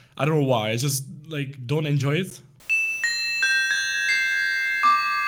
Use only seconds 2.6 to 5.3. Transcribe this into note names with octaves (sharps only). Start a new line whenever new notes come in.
E7
A#6
G6
G#6
C7
D6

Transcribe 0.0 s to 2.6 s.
I don't know why. I just like don't enjoy it